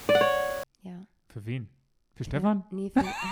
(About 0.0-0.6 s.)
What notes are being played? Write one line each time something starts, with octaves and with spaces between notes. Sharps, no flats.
D5
F#5
C#5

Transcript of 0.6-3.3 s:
Ja. für wen? Für Stefan? Nee, für,